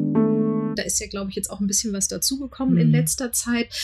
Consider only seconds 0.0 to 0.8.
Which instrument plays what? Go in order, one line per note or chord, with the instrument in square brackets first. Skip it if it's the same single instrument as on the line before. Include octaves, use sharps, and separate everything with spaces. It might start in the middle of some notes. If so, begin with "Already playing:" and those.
Already playing: [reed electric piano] D#3 G#3 B3 D4
[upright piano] A3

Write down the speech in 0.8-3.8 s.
Da ist ja, glaube ich, jetzt auch ein bisschen was dazugekommen mhm. in letzter Zeit.